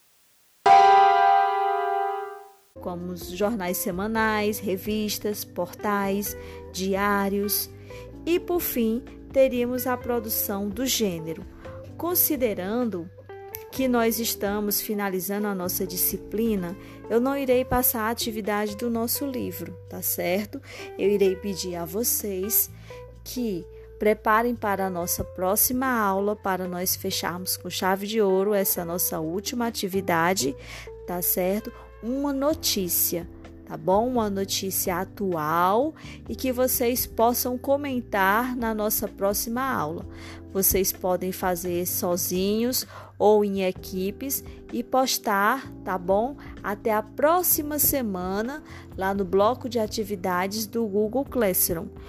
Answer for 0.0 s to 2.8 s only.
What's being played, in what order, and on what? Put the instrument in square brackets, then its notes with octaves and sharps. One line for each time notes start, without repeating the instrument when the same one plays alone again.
[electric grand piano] G4 G#4 F5 G5 B5